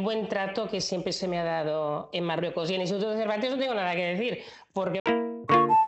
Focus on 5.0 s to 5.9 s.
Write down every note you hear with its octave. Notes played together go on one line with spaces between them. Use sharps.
A#3 E4 A#4
D3 A#3 F4 C#6
A5